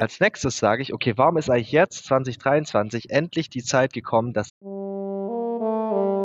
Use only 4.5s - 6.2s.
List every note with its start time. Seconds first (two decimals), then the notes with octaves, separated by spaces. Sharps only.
4.64 G3
5.29 A#3
5.60 A3
5.93 G3